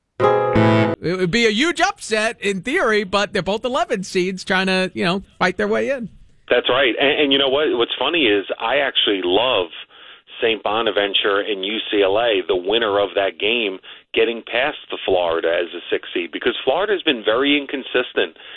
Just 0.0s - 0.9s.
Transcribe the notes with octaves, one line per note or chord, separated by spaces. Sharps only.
B2 C4 G#4
A2 E3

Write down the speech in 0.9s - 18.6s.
It would be a huge upset in theory, but they're both 11 seeds trying to, you know, fight their way in. That's right. And, and you know what? What's funny is I actually love St. Bonaventure and UCLA, the winner of that game, getting past the Florida as a six seed because Florida has been very inconsistent,